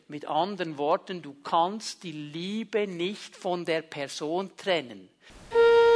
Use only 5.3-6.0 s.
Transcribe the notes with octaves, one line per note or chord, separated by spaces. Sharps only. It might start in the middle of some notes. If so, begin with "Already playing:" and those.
A#4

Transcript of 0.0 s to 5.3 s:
Mit anderen Worten, du kannst die Liebe nicht von der Person trennen.